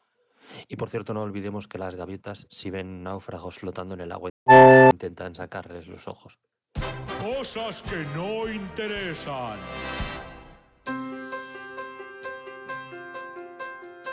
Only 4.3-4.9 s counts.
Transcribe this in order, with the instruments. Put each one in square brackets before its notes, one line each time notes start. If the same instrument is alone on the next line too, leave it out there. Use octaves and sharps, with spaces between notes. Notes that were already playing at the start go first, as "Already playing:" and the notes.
[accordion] C3 A5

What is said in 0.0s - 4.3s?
Y por cierto, no olvidemos que las gaviotas, si ven náufragos flotando en el agua,